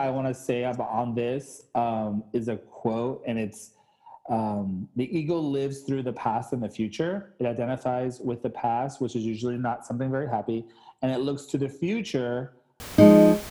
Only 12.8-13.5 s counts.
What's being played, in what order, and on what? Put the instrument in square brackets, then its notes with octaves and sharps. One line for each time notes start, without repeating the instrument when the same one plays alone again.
[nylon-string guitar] F3 G#3 D#4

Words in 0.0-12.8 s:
I want to say about on this um, is a quote, and it's um, the ego lives through the past and the future. It identifies with the past, which is usually not something very happy, and it looks to the future